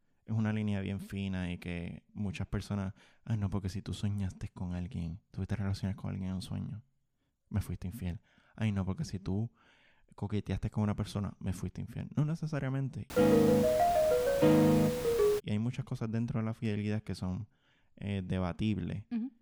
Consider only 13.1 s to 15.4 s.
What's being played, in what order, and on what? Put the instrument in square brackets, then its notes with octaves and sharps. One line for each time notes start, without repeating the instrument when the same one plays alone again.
[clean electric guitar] G#2 D#3 A#3 C#4 [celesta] B4
[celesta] A#4
B4
D#5
F5
D#5
B4
C#5
[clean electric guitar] G#2 D#3 A#3 D#4 [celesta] B4
[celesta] A#4
G#4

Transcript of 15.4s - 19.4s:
Y hay muchas cosas dentro de la fidelidad que son eh, debatibles.